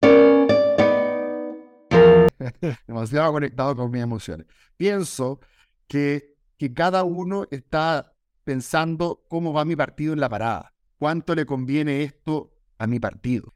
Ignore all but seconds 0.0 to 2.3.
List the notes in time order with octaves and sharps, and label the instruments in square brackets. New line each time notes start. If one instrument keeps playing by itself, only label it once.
[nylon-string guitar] B3 C#4 A#4 D5
D5
B3 D#4 D5
E2 F3 A#4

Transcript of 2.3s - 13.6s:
demasiado conectado con mis emociones, pienso que, cada uno está pensando cómo va mi partido en la parada, cuánto le conviene esto a mi partido.